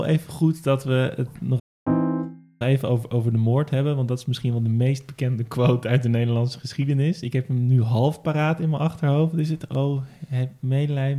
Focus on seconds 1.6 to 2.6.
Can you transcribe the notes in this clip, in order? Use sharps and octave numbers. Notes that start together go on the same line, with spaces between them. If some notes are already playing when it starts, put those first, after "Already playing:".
E3 C4 D#4